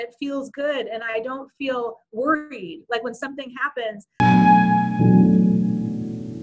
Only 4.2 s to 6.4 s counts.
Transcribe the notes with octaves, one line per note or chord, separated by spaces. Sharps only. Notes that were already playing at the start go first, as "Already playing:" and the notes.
Already playing: B2 F#3 A3 D4 G#5
B2 F#3 A3 D4